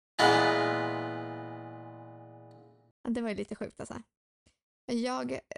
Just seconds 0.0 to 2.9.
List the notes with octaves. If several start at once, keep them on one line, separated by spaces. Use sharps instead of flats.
A#2 E3 G#3 B3 F4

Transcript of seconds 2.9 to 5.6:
Det var ju lite sjukt alltså. Jag,